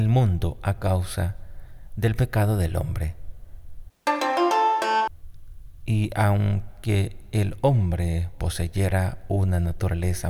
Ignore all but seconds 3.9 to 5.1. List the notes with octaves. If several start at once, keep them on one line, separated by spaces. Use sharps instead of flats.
D4
C4
F4
A4
A3